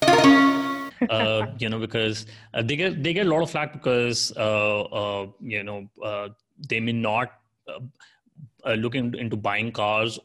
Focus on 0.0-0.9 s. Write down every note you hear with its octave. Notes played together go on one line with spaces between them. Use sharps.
D#5
F4
A#4
D#5
C#4